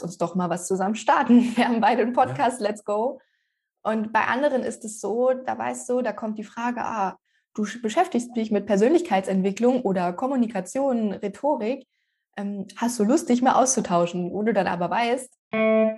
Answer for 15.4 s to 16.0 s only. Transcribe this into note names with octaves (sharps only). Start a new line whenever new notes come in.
A3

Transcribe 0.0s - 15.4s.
uns doch mal was zusammen starten. Wir haben beide einen Podcast, ja. let's go. Und bei anderen ist es so, da weißt du, da kommt die Frage, ah, du beschäftigst dich mit Persönlichkeitsentwicklung oder Kommunikation, Rhetorik, ähm, hast du Lust, dich mal auszutauschen, wo du dann aber weißt,